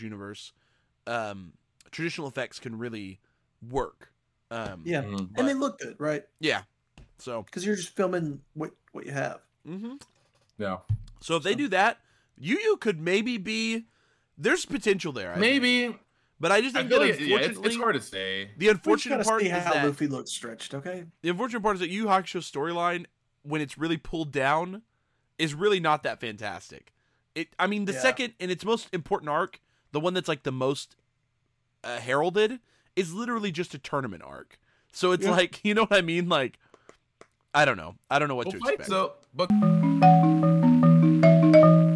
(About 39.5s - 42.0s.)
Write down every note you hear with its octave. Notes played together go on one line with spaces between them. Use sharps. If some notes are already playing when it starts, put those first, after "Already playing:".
Already playing: G#3
E3
C#4
E3 F#5
D#4
E3
B3
E3
D#4
E3 E5
D#4
D#5
E3